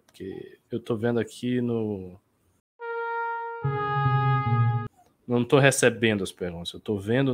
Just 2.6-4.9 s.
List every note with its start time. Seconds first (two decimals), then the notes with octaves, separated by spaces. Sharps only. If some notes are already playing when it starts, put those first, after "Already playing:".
2.81 A#4
3.64 C#3 G#4
4.05 C3
4.46 A#2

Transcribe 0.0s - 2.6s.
é porque eu tô vendo aqui no.